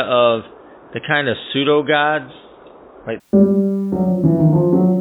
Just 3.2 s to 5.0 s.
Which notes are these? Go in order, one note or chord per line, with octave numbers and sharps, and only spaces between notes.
G3
F#3
F3
E3
D#3
F3
F#3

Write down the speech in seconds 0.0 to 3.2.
of the kind of pseudo-gods like